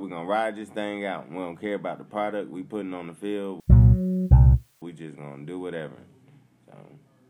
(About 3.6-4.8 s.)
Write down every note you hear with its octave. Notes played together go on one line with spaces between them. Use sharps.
C2 A#2 F#3
C2 A#2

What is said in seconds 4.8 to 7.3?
We're just gonna do whatever. So.